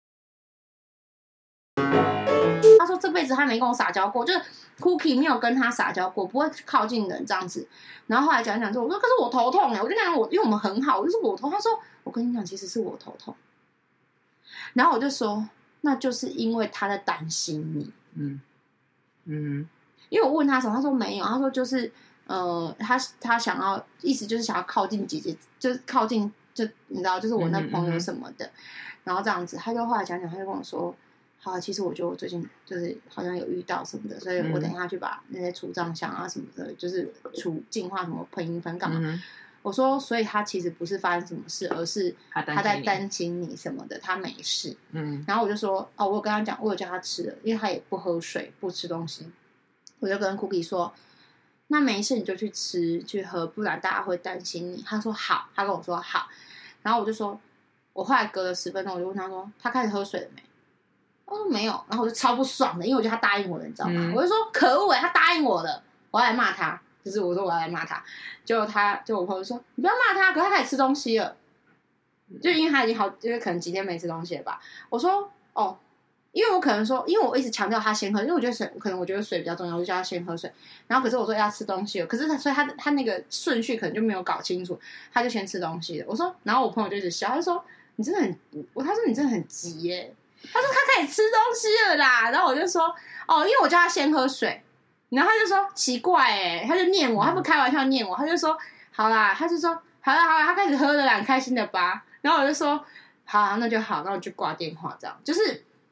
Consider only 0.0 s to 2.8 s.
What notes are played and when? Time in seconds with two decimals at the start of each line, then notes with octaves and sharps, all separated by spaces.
1.77 C#3
1.91 G#1 G#3 F#5
2.27 D4 A4 C#5
2.41 E3
2.63 A4